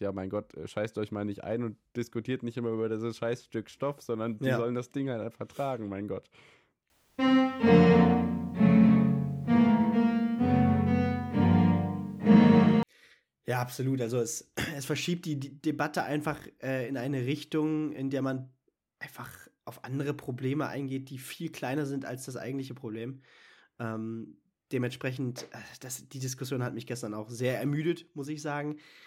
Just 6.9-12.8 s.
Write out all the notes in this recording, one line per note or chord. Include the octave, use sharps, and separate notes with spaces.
C4
F2 D3 F#3 A#3
F2 C#3 F#3 A3
G#2 E3 A3 A#3
A#3
F#2 C#3 F#3 A3 B3
B3
G2 D3 F3 A#3
G#2 D#3 F#3 A3 A#3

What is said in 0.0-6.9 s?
ja mein Gott, äh, scheißt euch mal nicht ein und diskutiert nicht immer über dieses scheiß Stück Stoff, sondern die ja. sollen das Ding halt einfach tragen, mein Gott.